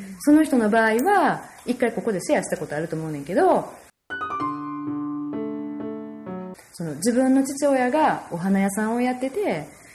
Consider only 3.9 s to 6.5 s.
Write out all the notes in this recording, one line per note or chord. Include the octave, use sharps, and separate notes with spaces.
F#6
D#6
D6
D3 C6
D3
A3
A3
F#3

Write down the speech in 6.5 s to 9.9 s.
その自分の父親がお花屋さんをやってて、